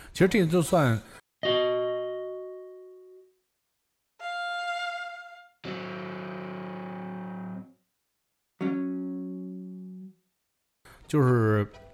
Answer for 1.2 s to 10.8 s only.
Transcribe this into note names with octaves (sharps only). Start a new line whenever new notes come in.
F#4 D#5
F5
F#3 C4
F#3 C#4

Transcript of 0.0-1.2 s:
其实这个就算